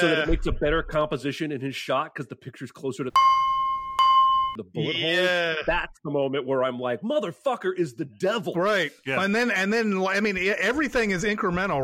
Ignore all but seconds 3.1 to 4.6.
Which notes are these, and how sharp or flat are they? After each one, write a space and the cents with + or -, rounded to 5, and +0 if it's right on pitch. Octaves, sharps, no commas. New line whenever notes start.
C6 +30
C6 +20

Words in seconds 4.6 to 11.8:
the bullet hole that's the moment where I'm like, motherfucker is the devil. Right. Yeah. And then, and then, I mean, everything is incremental,